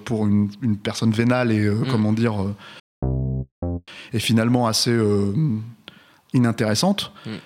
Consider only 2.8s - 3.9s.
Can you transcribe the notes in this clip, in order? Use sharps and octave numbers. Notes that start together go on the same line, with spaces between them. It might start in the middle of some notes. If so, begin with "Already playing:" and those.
C2
F2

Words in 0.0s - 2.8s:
pour une, une personne vénale et euh, comment dire euh,